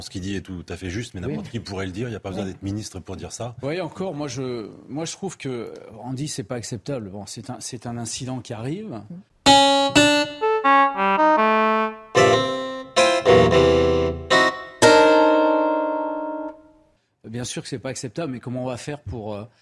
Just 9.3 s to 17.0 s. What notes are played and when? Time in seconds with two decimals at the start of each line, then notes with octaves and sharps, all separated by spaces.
9.46 C#4
9.96 D4
10.42 A4
10.64 C#4
10.97 G3
11.18 D#4
11.38 A3
12.15 A#1 G2 F3 D5 E5
12.33 C4
12.97 E4 F4 C5 G5 G#5 C6
13.26 E2 G2 A#2 F#3
13.51 E2 C3 E3
14.31 C4 D#4 E4 F#4
14.82 D4 D#4 A4 A#4 C5 C#5